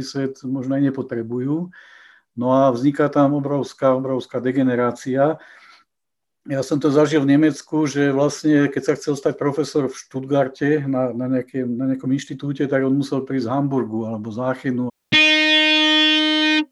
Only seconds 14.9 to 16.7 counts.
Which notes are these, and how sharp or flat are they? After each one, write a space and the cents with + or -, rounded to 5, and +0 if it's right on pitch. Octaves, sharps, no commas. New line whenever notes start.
D#4 -15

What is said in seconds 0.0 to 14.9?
svet možno aj nepotrebujú. No a vzniká tam obrovská, obrovská degenerácia. Ja som to zažil v Nemecku, že vlastne, keď sa chcel stať profesor v Stuttgarte na, na, nejaké, na nejakom inštitúte, tak on musel prísť z Hamburgu alebo z Aachenu